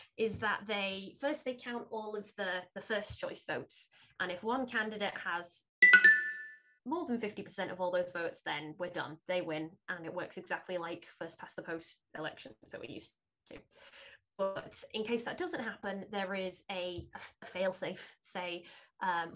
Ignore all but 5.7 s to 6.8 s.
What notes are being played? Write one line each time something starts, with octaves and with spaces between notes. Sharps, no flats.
B6
F#6
A6